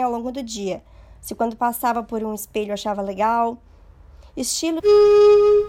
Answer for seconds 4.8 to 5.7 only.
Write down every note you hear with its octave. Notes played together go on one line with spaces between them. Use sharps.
G#4